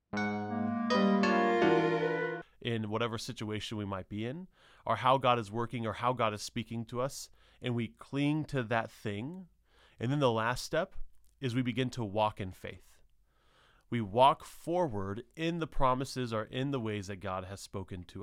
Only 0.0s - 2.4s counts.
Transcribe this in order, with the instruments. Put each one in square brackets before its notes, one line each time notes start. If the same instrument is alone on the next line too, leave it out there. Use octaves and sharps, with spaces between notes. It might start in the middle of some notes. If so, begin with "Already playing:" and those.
[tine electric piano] G#2 F#5 [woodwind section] G#3
[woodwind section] G#3 A#3
[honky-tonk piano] G3 B4 [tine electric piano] D#5
[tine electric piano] D4 C#5 A5 [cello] F4 A#4
[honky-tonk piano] E3 F#4 [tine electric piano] D4
[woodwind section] B4